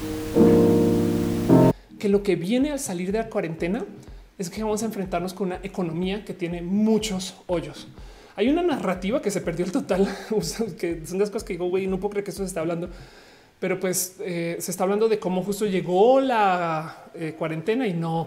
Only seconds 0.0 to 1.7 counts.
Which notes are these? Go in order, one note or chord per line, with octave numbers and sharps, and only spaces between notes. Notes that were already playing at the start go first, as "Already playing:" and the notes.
Already playing: G#2 D#3
G#2 F3 A#3 D4
C3 F3 A3 C4 D#4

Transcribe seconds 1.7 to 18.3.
que lo que viene al salir de la cuarentena es que vamos a enfrentarnos con una economía que tiene muchos hoyos. Hay una narrativa que se perdió el total, que son las cosas que digo, güey, no puedo creer que esto se está hablando, pero pues eh, se está hablando de cómo justo llegó la eh, cuarentena y no,